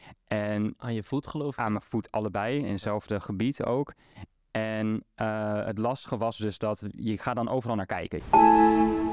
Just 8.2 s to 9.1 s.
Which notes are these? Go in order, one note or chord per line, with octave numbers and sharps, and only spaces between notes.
A3 E4 G#5 A5